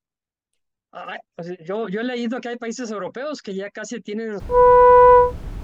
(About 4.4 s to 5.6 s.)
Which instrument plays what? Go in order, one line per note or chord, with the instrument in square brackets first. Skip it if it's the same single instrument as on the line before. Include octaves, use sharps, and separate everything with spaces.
[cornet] B4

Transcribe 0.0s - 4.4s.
Ah, sea, yo, yo he leído que hay países europeos que ya casi tienen en